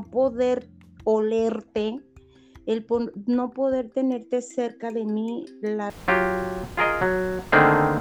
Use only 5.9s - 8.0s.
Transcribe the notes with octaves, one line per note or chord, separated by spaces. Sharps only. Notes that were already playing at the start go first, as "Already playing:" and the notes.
F#3 F4 G4
F4 G#4 A#4 D#5
F#3
D3 D#3 A3 A#3 C4 G#4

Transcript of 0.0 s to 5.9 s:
poder olerte, el no poder tenerte cerca de mí, la